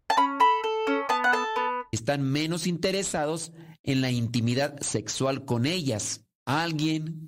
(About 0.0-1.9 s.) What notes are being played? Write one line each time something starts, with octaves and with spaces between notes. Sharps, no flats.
A5
C#4 B5
A4 B5
A4
C#4
B3 A5
F#5
A4 A5
B3